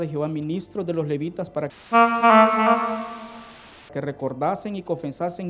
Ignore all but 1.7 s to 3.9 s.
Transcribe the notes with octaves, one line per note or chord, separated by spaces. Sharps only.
A#3
A#3
A3
A3
A#3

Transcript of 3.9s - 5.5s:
que recordasen y confesasen